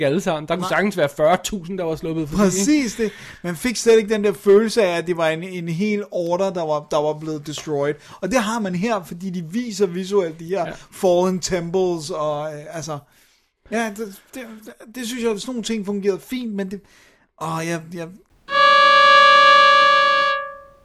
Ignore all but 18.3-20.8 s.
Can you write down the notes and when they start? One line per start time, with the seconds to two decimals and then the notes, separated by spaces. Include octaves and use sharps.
18.51 C#5 D5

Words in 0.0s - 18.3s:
alle sammen. Der kunne Nej. sagtens være 40.000, der var sluppet for Præcis det. Man fik slet ikke den der følelse af, at det var en, en hel order, der var, der var blevet destroyed. Og det har man her, fordi de viser visuelt de her ja. fallen temples, og uh, altså... Ja, det, det, det, det synes jeg, at sådan nogle ting fungerede fint, men det... Åh, jeg, jeg,